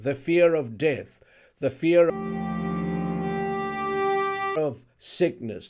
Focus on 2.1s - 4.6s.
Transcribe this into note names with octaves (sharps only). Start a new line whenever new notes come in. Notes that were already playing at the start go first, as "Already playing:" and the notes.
Already playing: D#2 D3 F3 A3 G4
G4